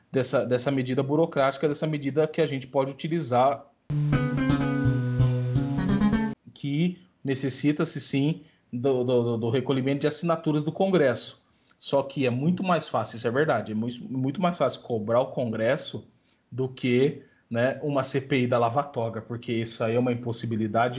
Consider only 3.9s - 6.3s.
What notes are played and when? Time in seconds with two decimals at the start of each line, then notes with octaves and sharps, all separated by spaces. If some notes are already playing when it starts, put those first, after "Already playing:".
Already playing: D3
4.13 C#3 B3
4.37 C4
4.49 C#3
4.60 B3
4.84 B2
5.19 B2
5.55 C#3
5.78 F#3
5.89 C#3 G3
6.01 G#3
6.13 A3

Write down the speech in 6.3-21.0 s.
que necessita-se sim do, do, do, recolhimento de assinaturas do Congresso. Só que é muito mais fácil, isso é verdade, é muito, mais fácil cobrar o Congresso do que né, uma CPI da Lavatoga, porque isso aí é uma impossibilidade.